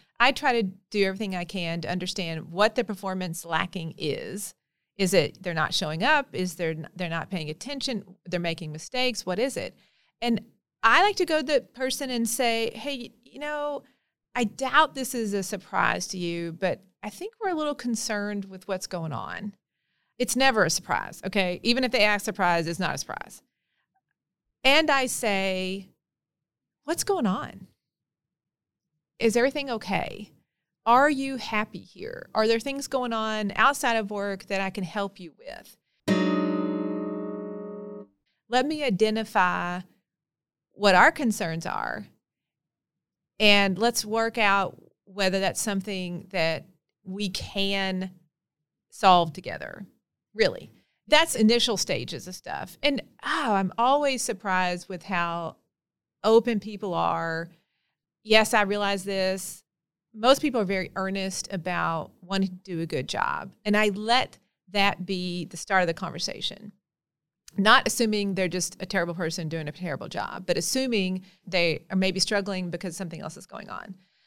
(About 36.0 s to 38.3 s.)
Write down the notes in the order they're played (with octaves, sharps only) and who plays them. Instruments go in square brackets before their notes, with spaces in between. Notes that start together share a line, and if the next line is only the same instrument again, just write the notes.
[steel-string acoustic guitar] F#3 G#3 D4 D#4